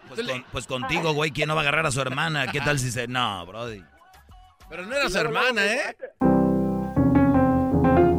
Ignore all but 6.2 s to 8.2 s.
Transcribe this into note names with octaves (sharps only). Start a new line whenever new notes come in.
C2 C3 E3 G3 C4
F1 E2 C3 C#4
C#4
C4
F1 E2 C#3
C4
F4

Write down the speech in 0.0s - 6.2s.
Pues, con- pues contigo, güey, ¿quién no va a agarrar a su hermana? ¿Qué tal si se.? No, Brody. Pero no era su hermana, ¿eh?